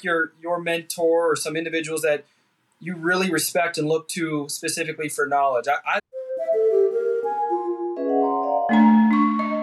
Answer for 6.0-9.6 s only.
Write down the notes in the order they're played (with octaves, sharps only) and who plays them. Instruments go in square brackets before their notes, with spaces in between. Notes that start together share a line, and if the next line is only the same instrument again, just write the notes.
[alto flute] C5
E5
A4
G4
A#4
G#5
F4
[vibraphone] C#4 G#4 B4 D#5 E5
F#5
C#5 A#5 C6
D5 D#5 F5 F#5
[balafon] A3 D4 A#5
D4 C#6
D#5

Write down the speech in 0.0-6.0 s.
your your mentor or some individuals that you really respect and look to specifically for knowledge? I,